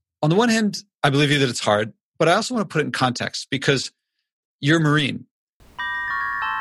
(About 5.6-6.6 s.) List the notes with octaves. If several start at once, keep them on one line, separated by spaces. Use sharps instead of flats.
B5 D6 G6 A#6
A#6
C#6 F6 A6
G#6
A6
A5 C6 E6 G6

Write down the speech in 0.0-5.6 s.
on the one hand, I believe you that it's hard. But I also want to put it in context because you're a Marine.